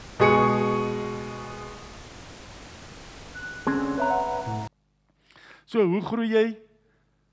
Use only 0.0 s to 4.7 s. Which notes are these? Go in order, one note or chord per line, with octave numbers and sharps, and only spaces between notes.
B2 G#3 G#4 C#6 C#7
F#6
D3 C4 C#4 G#4
B4 C#5 E5 A#5
F#5
A2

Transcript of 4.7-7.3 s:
So, hoe groei jy